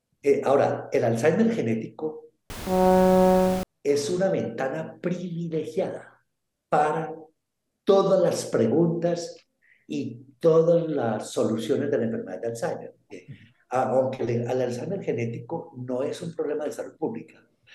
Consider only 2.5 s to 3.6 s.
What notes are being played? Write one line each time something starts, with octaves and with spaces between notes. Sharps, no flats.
F#3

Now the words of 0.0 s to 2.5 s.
Eh, ahora, el Alzheimer genético